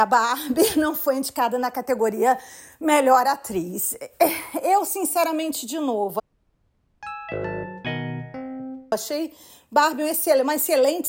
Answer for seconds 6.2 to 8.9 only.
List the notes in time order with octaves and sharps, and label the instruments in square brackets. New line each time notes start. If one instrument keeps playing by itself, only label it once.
[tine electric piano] G#5 E6
[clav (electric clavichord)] G#1 E5
[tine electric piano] F#3 A5
[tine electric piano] B2 D#3 A#4 [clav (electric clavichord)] D#5 F#5 G#5
[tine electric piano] C4